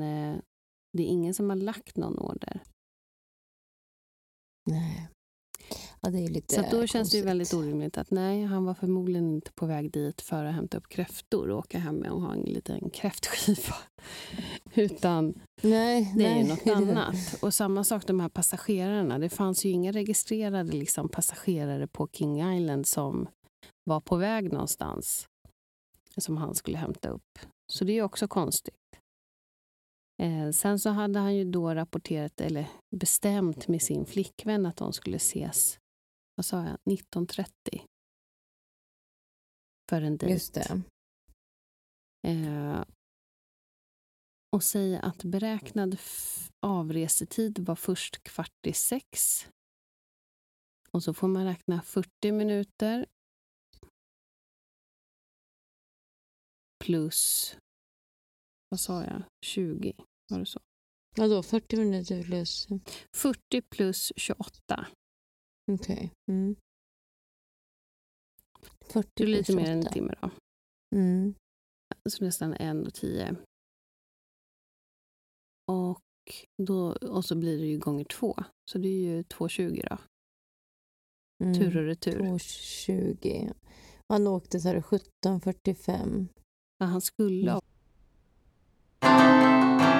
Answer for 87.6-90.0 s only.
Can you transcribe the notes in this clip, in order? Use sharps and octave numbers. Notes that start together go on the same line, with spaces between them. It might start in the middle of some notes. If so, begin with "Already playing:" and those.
C3 E3 A3 C4 D4 A#5
C4 D#4 A4 E5
C4 E5
F#4
E3 F#3 C#4 D4 G4 A#5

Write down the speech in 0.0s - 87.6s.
eh, det är ingen som har lagt någon order. Nej. Ja, det är lite Så då känns det ju konstigt. väldigt orimligt att nej, han var förmodligen inte på väg dit för att hämta upp kräftor och åka hem med och ha en liten kräftskiva. Utan Nej, det är nej. ju något annat. Och samma sak de här passagerarna. Det fanns ju inga registrerade liksom, passagerare på King Island som var på väg någonstans som han skulle hämta upp. Så det är också konstigt. Eh, sen så hade han ju då rapporterat, eller bestämt med sin flickvän att de skulle ses, vad sa jag, 1930. För en dejt. Just det. Eh, och säga att beräknad avresetid var först kvart i sex. Och så får man räkna 40 minuter. Plus, vad sa jag, 20? Var det så? Vadå, 40 minuter plus? 40 plus 28. Okej. Mm. 40 Det är lite mer än en 28. timme då. Mm. Så nästan en och tio. Och, då, och så blir det ju gånger två. Så det är ju 2,20 då. Mm. Tur och retur. 2.20. Han åkte så här 17.45. Ja, han skulle ha